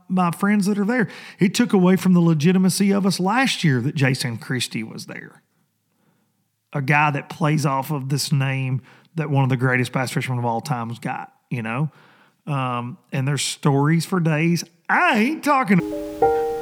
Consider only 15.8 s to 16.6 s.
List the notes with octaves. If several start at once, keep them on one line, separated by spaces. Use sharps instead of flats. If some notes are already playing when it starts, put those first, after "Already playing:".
Already playing: D#4 G#4
D5
A#4 G5